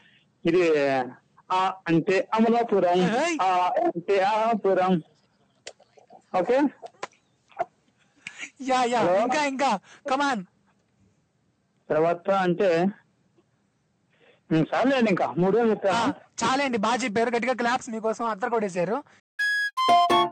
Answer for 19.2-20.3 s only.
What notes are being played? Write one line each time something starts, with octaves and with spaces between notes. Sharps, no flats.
G#6
C6
F5
D2 F4 A5 C#6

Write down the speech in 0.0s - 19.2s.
ఇది ఆ అంటే అమలాపురం. ఆ అంటే ఆపురం ఓకే యా యా? ఇంకా ఇంకా. కమాన్ తర్వాత అంటే చాలండి ఇంకా. మూడు చాలండి. బాగా చెప్పారు గట్టిగా క్లాప్స్ మీకోసం అద్దరు కొట్టేశారు.